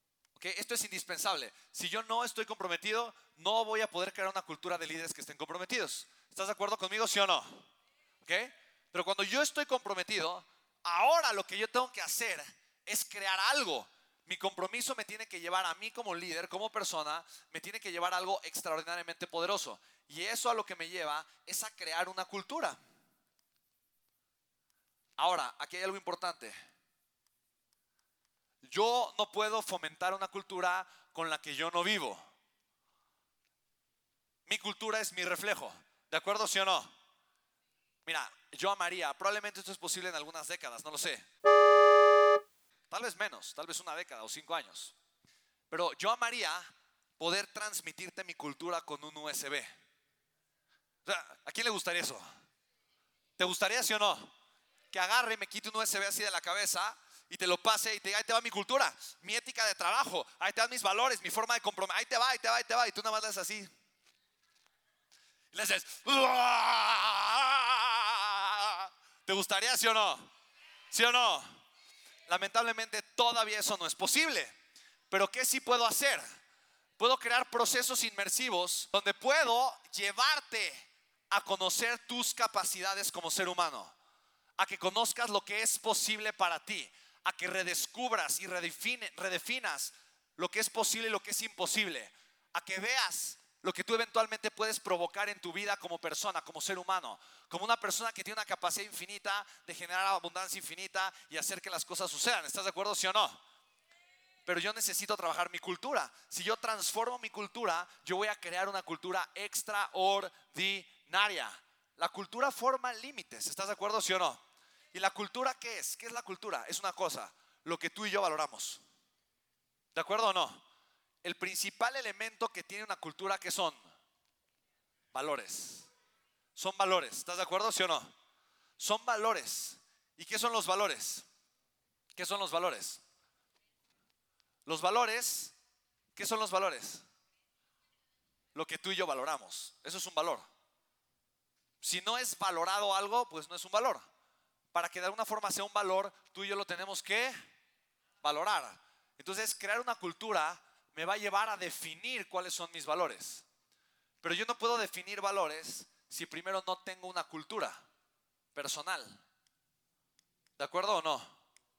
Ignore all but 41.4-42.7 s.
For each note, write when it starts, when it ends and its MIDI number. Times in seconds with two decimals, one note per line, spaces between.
41.45 42.35 68
41.45 42.35 74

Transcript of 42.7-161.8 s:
Tal vez menos, tal vez una década o cinco años. Pero yo amaría poder transmitirte mi cultura con un USB. O sea, ¿a quién le gustaría eso? ¿Te gustaría, sí o no? Que agarre y me quite un USB así de la cabeza y te lo pase y te diga, ahí te va mi cultura, mi ética de trabajo, ahí te van mis valores, mi forma de comprometer, ahí te va, ahí te va, ahí te va, y tú nada más le haces así. Y le haces, ¿te gustaría, sí o no? ¿Sí o no? Lamentablemente todavía eso no es posible. Pero ¿qué sí puedo hacer? Puedo crear procesos inmersivos donde puedo llevarte a conocer tus capacidades como ser humano, a que conozcas lo que es posible para ti, a que redescubras y redefinas lo que es posible y lo que es imposible, a que veas lo que tú eventualmente puedes provocar en tu vida como persona, como ser humano, como una persona que tiene una capacidad infinita de generar abundancia infinita y hacer que las cosas sucedan. ¿Estás de acuerdo, sí o no? Pero yo necesito trabajar mi cultura. Si yo transformo mi cultura, yo voy a crear una cultura extraordinaria. La cultura forma límites. ¿Estás de acuerdo, sí o no? ¿Y la cultura qué es? ¿Qué es la cultura? Es una cosa, lo que tú y yo valoramos. ¿De acuerdo o no? El principal elemento que tiene una cultura, ¿qué son? Valores. Son valores. ¿Estás de acuerdo, sí o no? Son valores. ¿Y qué son los valores? ¿Qué son los valores? Los valores, ¿qué son los valores? Lo que tú y yo valoramos. Eso es un valor. Si no es valorado algo, pues no es un valor para que de alguna forma sea un valor, tú y yo lo tenemos que valorar. Entonces, crear una cultura me va a llevar a definir cuáles son mis valores. Pero yo no puedo definir valores si primero no tengo una cultura personal. ¿De acuerdo o no?